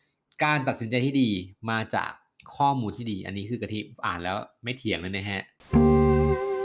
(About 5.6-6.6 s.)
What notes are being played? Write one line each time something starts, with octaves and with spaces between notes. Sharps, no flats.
D2 A#3 G4 C5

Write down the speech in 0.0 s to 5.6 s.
การตัดสินใจที่ดีมาจากข้อมูลที่ดี อันนี้คือกะทิอ่านแล้วไม่เถียงเลยนะฮะ